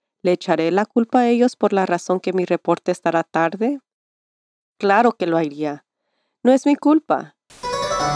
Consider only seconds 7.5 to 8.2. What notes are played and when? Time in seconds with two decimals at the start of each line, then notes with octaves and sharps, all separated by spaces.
7.63 B4
7.73 C#5
7.82 D5
7.91 E5
8.00 D3 F#5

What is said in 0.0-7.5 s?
¿le echaré la culpa a ellos por la razón que mi reporte estará tarde? Claro que lo haría. No es mi culpa.